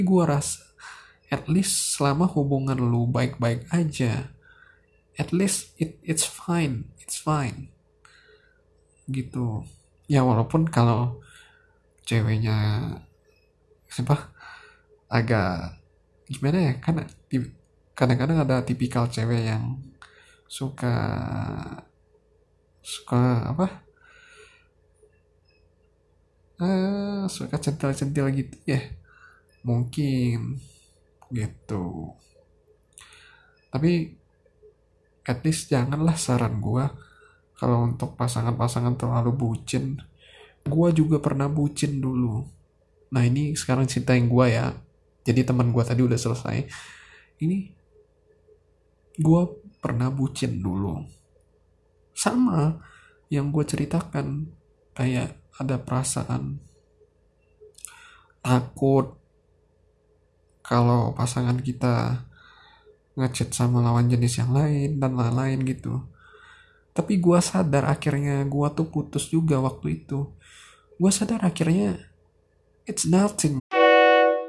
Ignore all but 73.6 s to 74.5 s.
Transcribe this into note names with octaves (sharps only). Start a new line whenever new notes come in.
E4 F#4 B4 D5